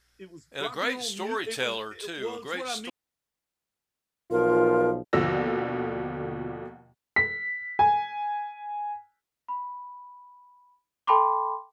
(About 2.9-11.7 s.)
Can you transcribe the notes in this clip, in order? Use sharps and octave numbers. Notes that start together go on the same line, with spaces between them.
B1 F3 F4 A#4
D#2 B2 D3 F3 E6 A#6
B6
G#5
B5
A4 G5 A5 B5 C6 D6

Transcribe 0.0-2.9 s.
It was And a great storyteller, it was- it too, a great I mean.